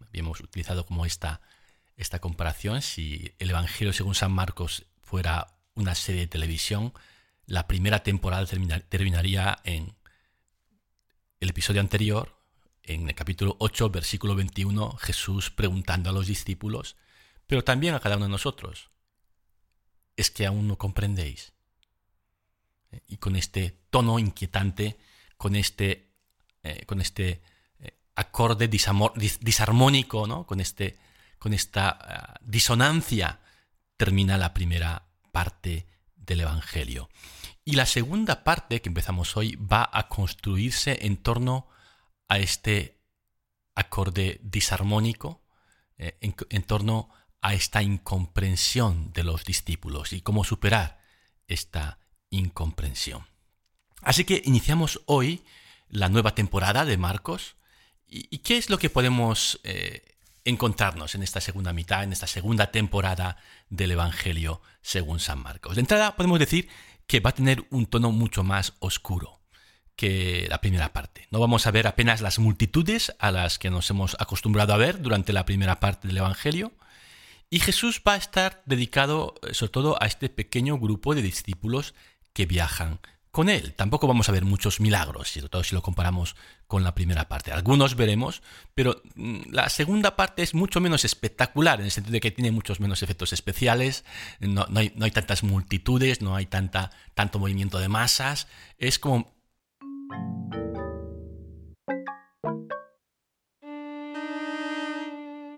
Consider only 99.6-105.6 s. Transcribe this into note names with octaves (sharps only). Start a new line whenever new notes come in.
C#4
G#2 C3 F3 F#3 A3
D#2 A#3 E4 A4 A#4 D5
D#2 G4 C#5 B5 D#6 A6
F#3 C#4 C5 B6
G#5 C#6 D6 G#6 A#6
D#3 A3 E4 A#4
C5 D5 C#6 G6
D4
D#4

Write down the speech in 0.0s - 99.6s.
hemos utilizado como esta, esta comparación, si el Evangelio según San Marcos fuera una serie de televisión, la primera temporada terminaría en el episodio anterior, en el capítulo 8, versículo 21, Jesús preguntando a los discípulos, pero también a cada uno de nosotros, ¿es que aún no comprendéis? Y con este tono inquietante, con este, eh, con este acorde disarmónico, ¿no? con, este, con esta ah, disonancia, termina la primera parte del Evangelio. Y la segunda parte que empezamos hoy va a construirse en torno a este acorde disarmónico, eh, en, torno a esta incomprensión de los discípulos y cómo superar esta incomprensión. Así que iniciamos hoy la nueva temporada de Marcos. ¿Y, qué es lo que podemos eh, encontrarnos en esta segunda mitad, en esta segunda temporada del Evangelio según San Marcos? De entrada podemos decir que va a tener un tono mucho más oscuro que la primera parte. No vamos a ver apenas las multitudes a las que nos hemos acostumbrado a ver durante la primera parte del Evangelio. Y Jesús va a estar dedicado eh, sobre todo a este pequeño grupo de discípulos que viajan con él. Tampoco vamos a ver muchos milagros, sobre todo si lo comparamos con la primera parte. Algunos veremos, pero mm, la segunda parte es mucho menos espectacular, en el sentido de que tiene muchos menos efectos especiales, no, hay, tantas multitudes, no hay tanto movimiento de masas, es como